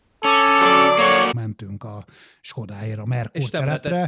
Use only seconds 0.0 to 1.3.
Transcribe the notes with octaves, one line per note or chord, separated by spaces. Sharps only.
C#4 A4 D6
D3 F#3 D5
A#3 F#4 C#5